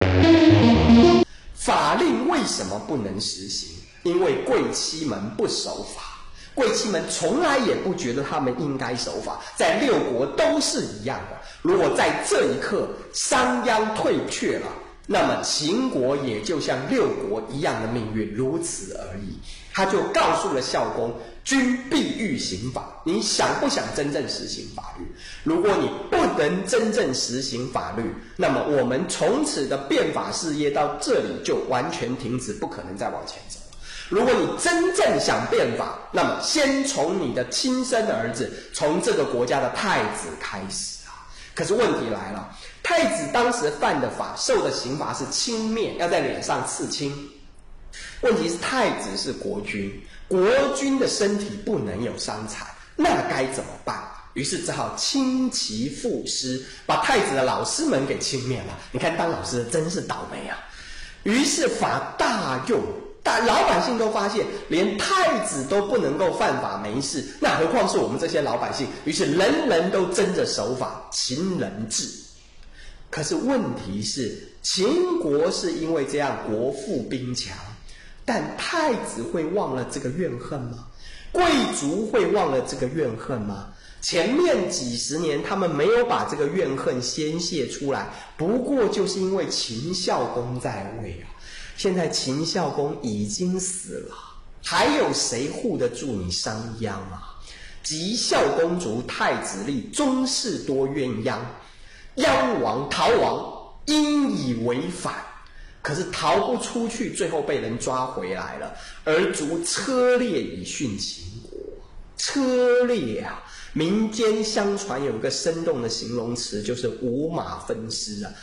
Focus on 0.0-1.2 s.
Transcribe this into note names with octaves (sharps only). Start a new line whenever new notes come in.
F#2
E4
D#4
G#2
A#3
D#2
A#3
F4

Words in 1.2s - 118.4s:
法令为什么不能实行？因为贵戚们不守法。”贵戚们从来也不觉得他们应该守法，在六国都是一样的。如果在这一刻商鞅退却了，那么秦国也就像六国一样的命运，如此而已。他就告诉了孝公：“君必欲行法，你想不想真正实行法律？如果你不能真正实行法律，那么我们从此的变法事业到这里就完全停止，不可能再往前走。”如果你真正想变法，那么先从你的亲生的儿子，从这个国家的太子开始啊。可是问题来了，太子当时犯的法，受的刑罚是轻蔑，要在脸上刺青。问题是太子是国君，国君的身体不能有伤残，那该怎么办？于是只好轻其父师，把太子的老师们给轻蔑了。你看当老师的真是倒霉啊！于是法大用。但老百姓都发现，连太子都不能够犯法没事，那何况是我们这些老百姓？于是人人都争着守法，秦人治。可是问题是，秦国是因为这样国富兵强，但太子会忘了这个怨恨吗？贵族会忘了这个怨恨吗？前面几十年他们没有把这个怨恨宣泄出来，不过就是因为秦孝公在位啊。现在秦孝公已经死了，还有谁护得住你商鞅啊？及孝公卒，太子立，宗室多怨鞅，鞅王逃亡，因以为反，可是逃不出去，最后被人抓回来了，而卒车裂以殉秦国，车裂啊！民间相传有一个生动的形容词，就是五马分尸啊。